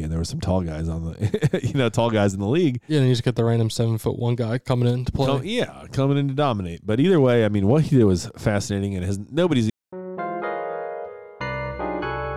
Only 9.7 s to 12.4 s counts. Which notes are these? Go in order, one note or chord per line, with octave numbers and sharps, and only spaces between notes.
F#3
E3 G#3 F4 C5 F5
G#4 A#4 B4 C#5 D#5 F5
C2 B4 D5 A#5 F#6 C7
F#3 D4 D#4 F4 G4 G#4
C2 G3 A4 G#5 C#6 F#6